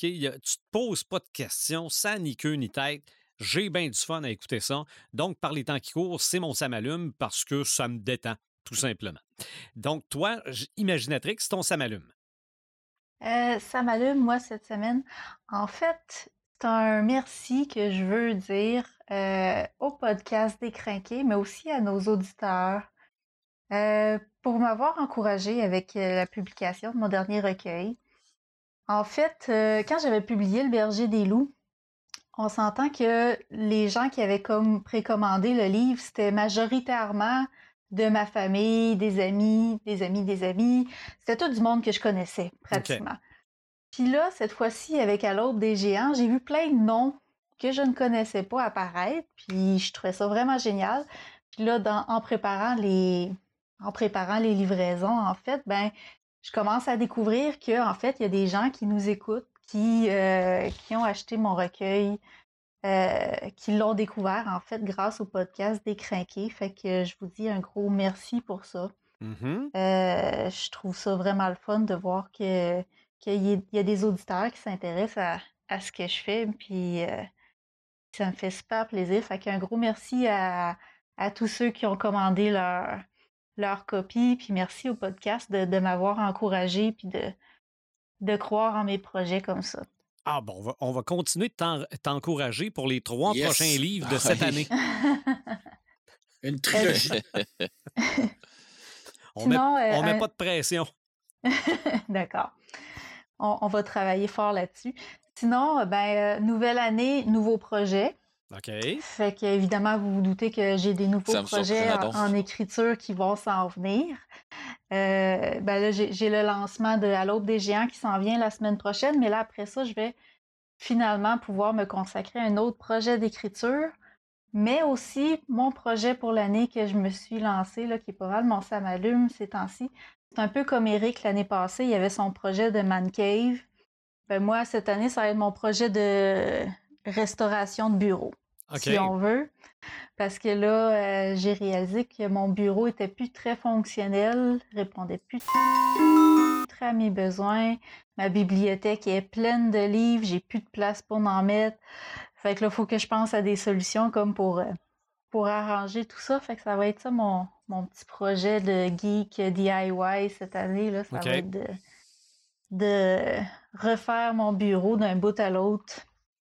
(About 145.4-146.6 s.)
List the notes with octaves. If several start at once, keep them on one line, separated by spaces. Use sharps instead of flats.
C6
C4 B5
B5
D#4 G4 B5
E6
C4 D#6